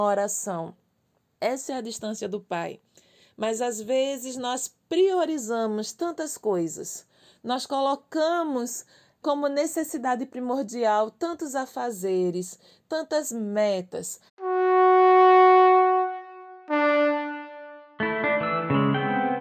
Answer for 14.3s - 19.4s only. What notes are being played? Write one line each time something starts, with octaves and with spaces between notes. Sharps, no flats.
F#4
D4
A3 E4
D4
E3 E6
C#3 G#3
B3 C4 G5